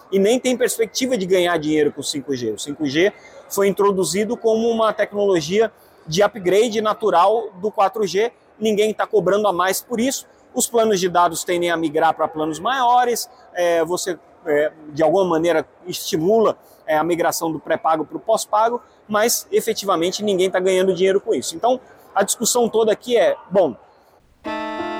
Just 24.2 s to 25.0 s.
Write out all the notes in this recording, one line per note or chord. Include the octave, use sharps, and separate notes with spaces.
A3 D#4
F4